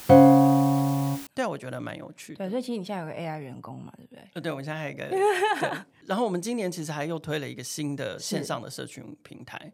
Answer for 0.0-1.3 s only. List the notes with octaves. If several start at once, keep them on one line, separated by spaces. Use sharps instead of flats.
C#3 C5 F#5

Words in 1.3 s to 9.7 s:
对，我觉得蛮有趣的。对，所以其实你现在有个 AI 员工嘛，对不对？呃，对，我们现在还有一个。然后我们今年其实还又推了一个新的线上的社群平台。